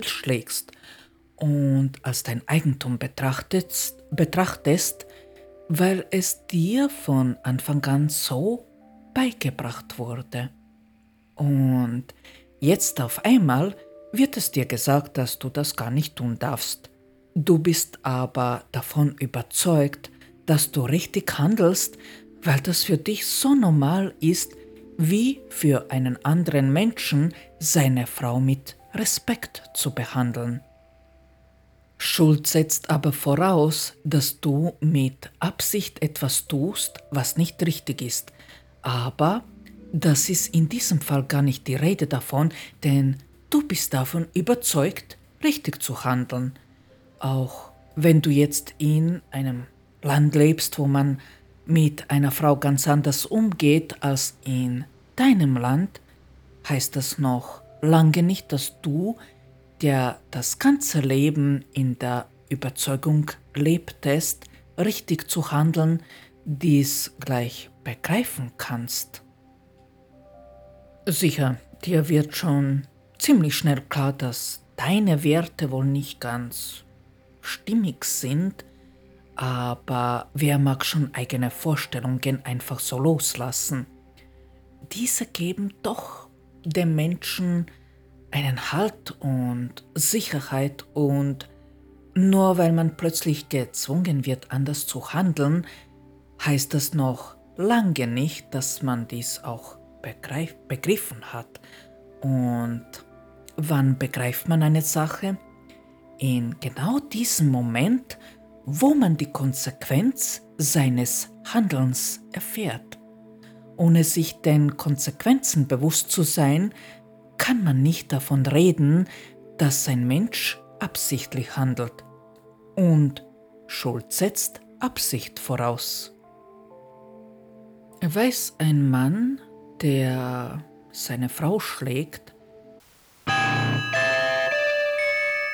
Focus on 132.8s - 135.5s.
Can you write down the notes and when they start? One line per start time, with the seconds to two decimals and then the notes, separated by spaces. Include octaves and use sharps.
133.28 A#2 D3 G5 D#6 G#6 E7
133.94 C5 E5 A6 E7
134.52 D5
134.98 C#7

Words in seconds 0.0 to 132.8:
schlägst und als dein Eigentum betrachtest, betrachtest, weil es dir von Anfang an so beigebracht wurde. Und jetzt auf einmal wird es dir gesagt, dass du das gar nicht tun darfst. Du bist aber davon überzeugt, dass du richtig handelst, weil das für dich so normal ist, wie für einen anderen Menschen seine Frau mit Respekt zu behandeln. Schuld setzt aber voraus, dass du mit Absicht etwas tust, was nicht richtig ist. Aber das ist in diesem Fall gar nicht die Rede davon, denn du bist davon überzeugt, richtig zu handeln. Auch wenn du jetzt in einem Land lebst, wo man mit einer Frau ganz anders umgeht als in deinem Land, heißt das noch lange nicht, dass du, der das ganze Leben in der Überzeugung lebtest, richtig zu handeln, dies gleich begreifen kannst. Sicher, dir wird schon ziemlich schnell klar, dass deine Werte wohl nicht ganz stimmig sind, aber wer mag schon eigene Vorstellungen einfach so loslassen? Diese geben doch dem Menschen einen Halt und Sicherheit und nur weil man plötzlich gezwungen wird, anders zu handeln, heißt das noch lange nicht, dass man dies auch begreif begriffen hat. Und wann begreift man eine Sache? In genau diesem Moment, wo man die Konsequenz seines Handelns erfährt. Ohne sich den Konsequenzen bewusst zu sein, kann man nicht davon reden, dass ein Mensch absichtlich handelt. Und Schuld setzt Absicht voraus. Weiß ein Mann, der seine Frau schlägt,